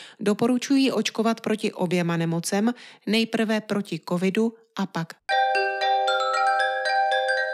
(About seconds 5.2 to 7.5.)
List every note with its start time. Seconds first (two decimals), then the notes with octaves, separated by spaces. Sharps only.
5.29 C5 D#5 G5 G6
5.55 G4 G6
5.81 C5 D#5 G5
6.08 C5 F6
6.20 E6
6.34 D#5 G5 F6
6.47 G6
6.59 C5 G#6
6.85 D#5 G5 G6
7.12 C5 G#6
7.29 G6
7.37 D#5